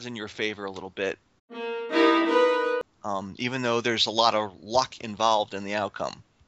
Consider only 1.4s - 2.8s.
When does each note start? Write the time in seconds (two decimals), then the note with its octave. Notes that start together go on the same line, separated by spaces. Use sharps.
1.52 A#3
1.91 D#4 E4 G4 A#4
2.25 D#4 A#4 B4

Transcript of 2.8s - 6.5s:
um, even though there's a lot of luck involved in the outcome.